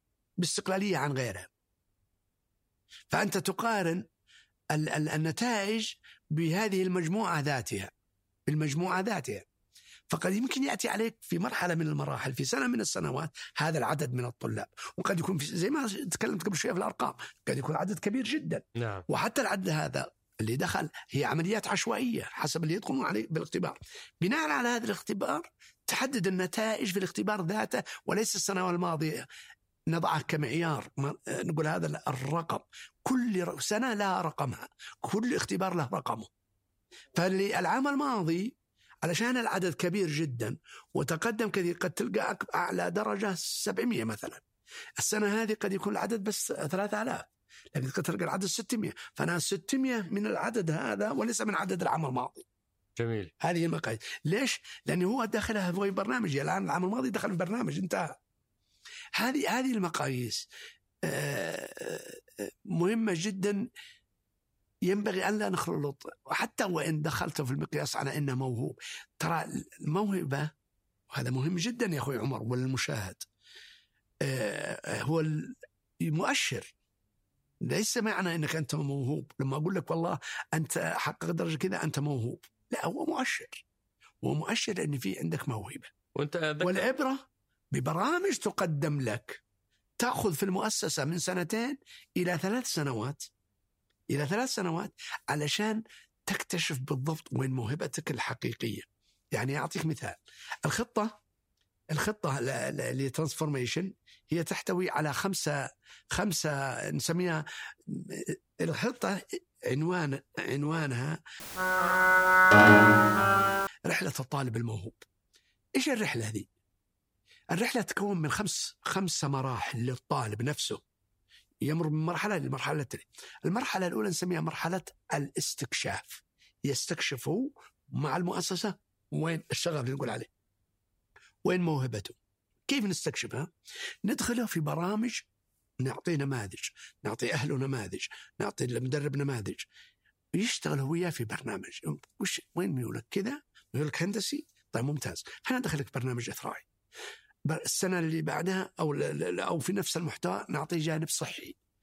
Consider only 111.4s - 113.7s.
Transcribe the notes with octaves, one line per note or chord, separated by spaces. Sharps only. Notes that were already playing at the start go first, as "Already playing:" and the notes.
F#3
F3
F#3
F#3
G#2
A2
G#2
G3
G3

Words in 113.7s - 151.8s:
رحلة الطالب الموهوب. إيش الرحلة هذه؟ الرحلة تكون من خمس خمسه مراحل للطالب نفسه. يمر من مرحلة للمرحلة التاليه. المرحلة الأولى نسميها مرحلة الاستكشاف يستكشفوا مع المؤسسة وين الشغف اللي نقول عليه. وين موهبته؟ كيف نستكشفها؟ ندخله في برامج نعطيه نماذج، نعطي أهله نماذج، نعطي المدرب نماذج. يشتغل هو وياه في برنامج، وش وين ميولك كذا؟ ميولك هندسي؟ طيب ممتاز، خلينا ندخلك برنامج اثرائي. السنة اللي بعدها أو أو في نفس المحتوى نعطيه جانب صحي.